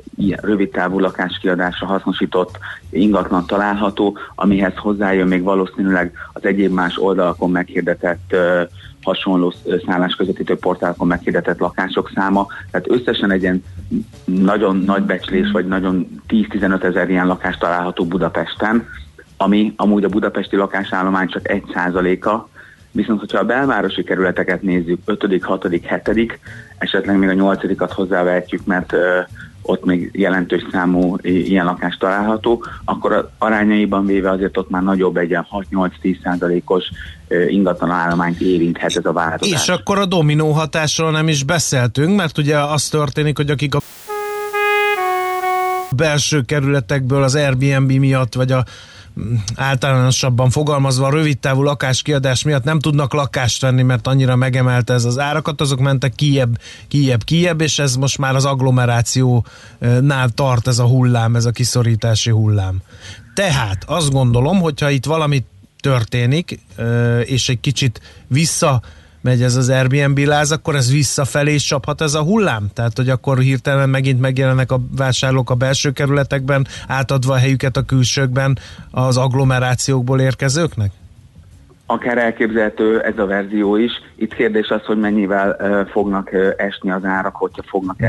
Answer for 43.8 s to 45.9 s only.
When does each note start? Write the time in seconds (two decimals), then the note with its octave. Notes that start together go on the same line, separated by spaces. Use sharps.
44.09 G#4
44.53 G#4
44.97 F#4
45.41 F#4